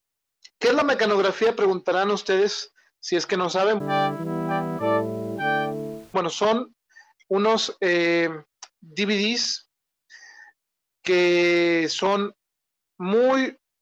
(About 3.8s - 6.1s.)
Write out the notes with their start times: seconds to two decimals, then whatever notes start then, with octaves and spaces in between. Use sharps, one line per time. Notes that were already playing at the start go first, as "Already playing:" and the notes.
Already playing: D3 G3 E4
3.89 D5 G5
4.19 E3 G3 B3 E4
4.49 D5 G5
4.79 A2 G3 E4 A4 D5
5.39 D3 A3 E4 D5 G5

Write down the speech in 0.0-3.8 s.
¿qué es la mecanografía? Preguntarán ustedes si es que no saben.